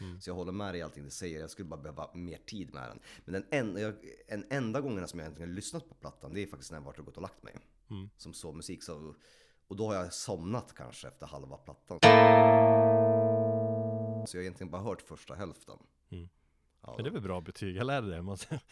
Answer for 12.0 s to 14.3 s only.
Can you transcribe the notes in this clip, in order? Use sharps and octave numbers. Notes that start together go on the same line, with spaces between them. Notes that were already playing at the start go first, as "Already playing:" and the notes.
A2 A3 A#3